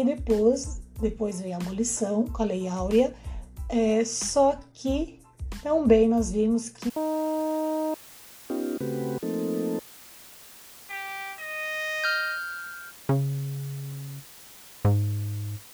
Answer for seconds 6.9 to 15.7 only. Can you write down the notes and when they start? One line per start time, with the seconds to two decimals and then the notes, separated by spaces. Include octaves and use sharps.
6.96 D#4
8.50 B3 C#4 D#4 F4 G4
8.81 C#3 A3 C4 F#4 G4 B4
9.23 F3 A3 A#3 C4 D#4 A4
10.90 G4
11.40 D#5
12.04 F6 G6
13.09 C#3
14.85 G#2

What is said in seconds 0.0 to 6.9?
depois depois veio a abolição com a Lei Áurea, é, só que também nós vimos que